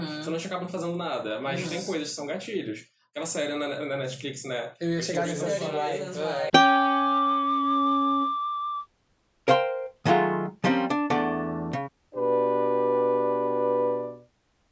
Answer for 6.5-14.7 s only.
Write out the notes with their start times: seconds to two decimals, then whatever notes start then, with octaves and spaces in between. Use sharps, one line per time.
6.54 C#4 G5 D6
9.48 A#4 C5 F5 G5 C6
10.05 D#3 F#3 G#3 A3 F4
10.64 F3 G3 A#3 C4 C#4
10.90 D4
11.10 E2 A3 D4 D5 F#5
11.73 C#3
12.15 B2 D4 G4 B4 D5